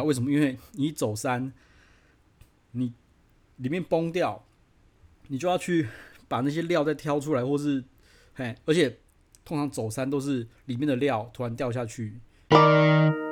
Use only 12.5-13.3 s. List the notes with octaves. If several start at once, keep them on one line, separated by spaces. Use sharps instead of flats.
D#3 D#4 A#4 D5 B5